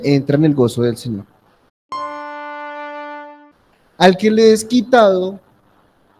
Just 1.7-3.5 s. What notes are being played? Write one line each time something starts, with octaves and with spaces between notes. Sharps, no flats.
D4 C6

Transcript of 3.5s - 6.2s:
Al que le es quitado,